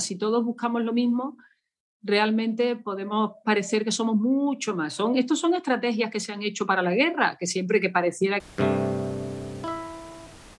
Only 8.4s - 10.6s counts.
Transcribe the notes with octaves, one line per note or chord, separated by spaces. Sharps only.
G2 C3 G3 A3
E4 E5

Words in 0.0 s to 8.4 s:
Si todos buscamos lo mismo, realmente podemos parecer que somos mucho más. Son, estos son estrategias que se han hecho para la guerra, que siempre que pareciera